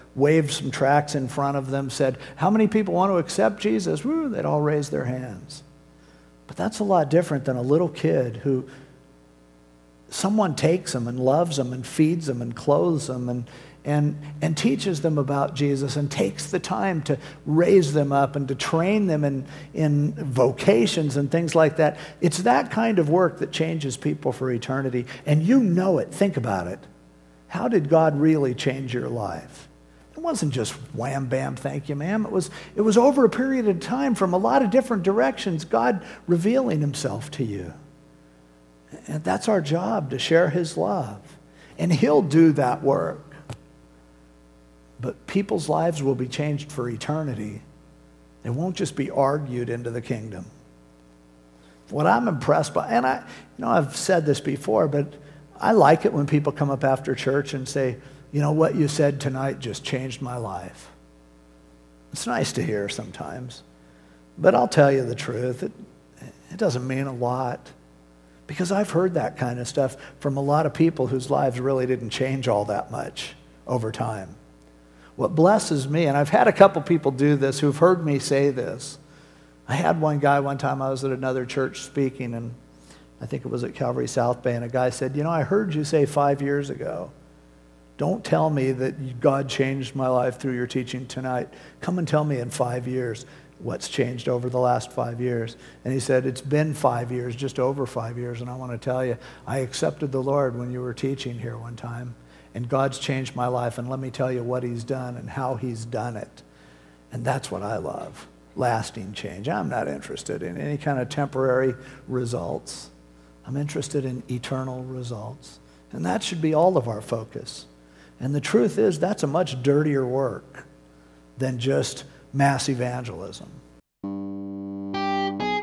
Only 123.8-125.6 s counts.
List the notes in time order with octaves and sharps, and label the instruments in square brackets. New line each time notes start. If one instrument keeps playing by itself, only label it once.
[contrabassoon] G2
[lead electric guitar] G4
[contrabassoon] B1 [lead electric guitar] G#4